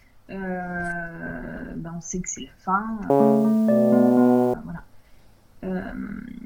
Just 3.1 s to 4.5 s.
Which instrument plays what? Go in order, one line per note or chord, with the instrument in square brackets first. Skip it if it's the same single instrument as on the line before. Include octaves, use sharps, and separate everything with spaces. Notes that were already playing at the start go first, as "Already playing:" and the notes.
Already playing: [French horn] C#3
[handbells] A3
A3
[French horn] B2 [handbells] D5
[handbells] B3
B3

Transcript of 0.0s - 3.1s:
euh, bah, on sait que c'est la fin.